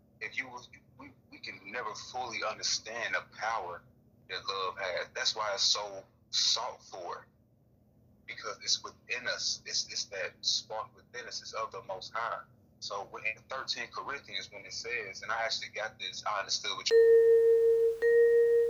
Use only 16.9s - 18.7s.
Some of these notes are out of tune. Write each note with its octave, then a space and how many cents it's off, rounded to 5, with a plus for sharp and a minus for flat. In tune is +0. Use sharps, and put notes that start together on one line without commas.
A#4 -30
A#4 +5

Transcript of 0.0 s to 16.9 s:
If you we, we can never fully understand the power that love has. That's why it's so sought for because it's within us. It's, it's that spark within us. It's of the Most High. So in 13 Corinthians, when it says, and I actually got this, I understood what